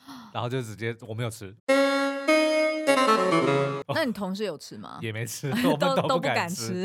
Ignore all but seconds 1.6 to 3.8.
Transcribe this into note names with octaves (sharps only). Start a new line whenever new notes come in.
C#4
D#4
C#4
C4
A3
F#3
E3
C3
C#3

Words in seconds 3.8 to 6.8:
那你同事有吃吗？也没吃， 我们都不敢吃。